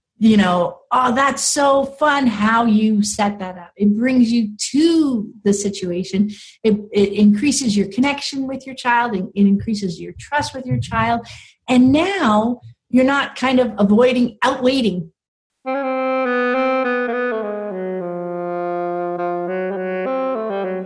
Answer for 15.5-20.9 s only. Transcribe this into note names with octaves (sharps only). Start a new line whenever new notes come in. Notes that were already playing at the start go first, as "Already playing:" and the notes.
C4
C#4
C4
B3
C4
B3
A#3
B3
A3
G#3
F#3
F3
F3
F#3
G3
F#3
C4
A3
G3
F#3